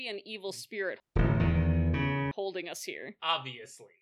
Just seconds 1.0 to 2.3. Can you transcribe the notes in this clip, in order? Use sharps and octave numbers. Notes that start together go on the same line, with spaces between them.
D1 A1
E2 D#3
C#3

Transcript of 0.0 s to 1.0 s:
be an evil mm. spirit